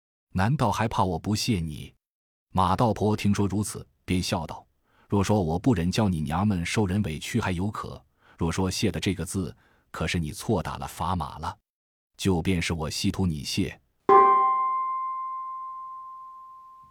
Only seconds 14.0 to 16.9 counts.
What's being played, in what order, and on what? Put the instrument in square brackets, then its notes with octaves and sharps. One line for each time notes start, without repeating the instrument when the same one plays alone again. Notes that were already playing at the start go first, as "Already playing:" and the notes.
[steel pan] G4 [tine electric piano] C6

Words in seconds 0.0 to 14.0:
难道还怕我不谢你？”马道婆听说如此，便笑道：“若说我不忍叫你娘们受人委屈，还有可；若说谢的这个字。”可是你错打了砝码了，就便是我稀图你谢，